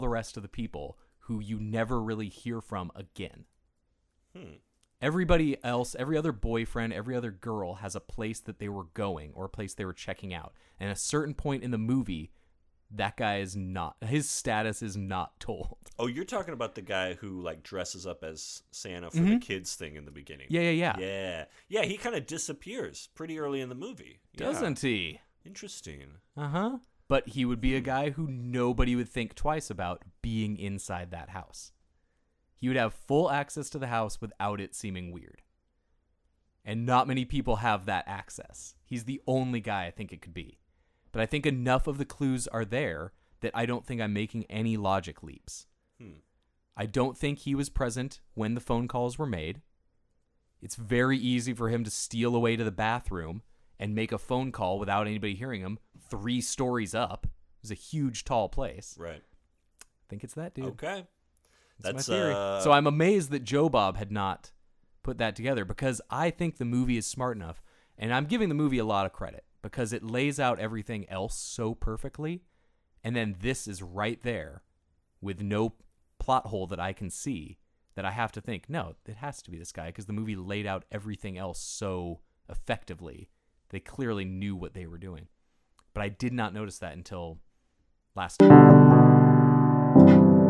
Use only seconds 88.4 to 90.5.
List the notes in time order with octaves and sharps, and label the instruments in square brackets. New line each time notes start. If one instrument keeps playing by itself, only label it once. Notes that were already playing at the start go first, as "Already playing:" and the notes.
Already playing: [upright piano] E3 G3 D4 G4
[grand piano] B2 D3
B2 D3
B2
[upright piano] G2 E3 G3 C4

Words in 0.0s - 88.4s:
the rest of the people who you never really hear from again. Hmm. Everybody else, every other boyfriend, every other girl has a place that they were going or a place they were checking out. And at a certain point in the movie, that guy is not, his status is not told. Oh, you're talking about the guy who like dresses up as Santa for the kids thing in the beginning. Mm-hmm. Yeah, yeah, yeah. Yeah. Yeah, he kind of disappears pretty early in the movie. Yeah. Doesn't he? Interesting. Uh huh. But he would be a guy who nobody would think twice about being inside that house. He would have full access to the house without it seeming weird. And not many people have that access. He's the only guy I think it could be. But I think enough of the clues are there that I don't think I'm making any logic leaps. I don't think he was present when the phone calls were made. It's very easy for him to steal away to the bathroom and make a phone call without anybody hearing him, three stories up. It was a huge, tall place. Right. I think it's that dude. Okay. That's That's my theory. uh, so I'm amazed that Joe Bob had not put that together because I think the movie is smart enough, and I'm giving the movie a lot of credit because it lays out everything else so perfectly, and then this is right there with no plot hole that I can see that I have to think, no, it has to be this guy because the movie laid out everything else so effectively. They clearly knew what they were doing. But I did not notice that until last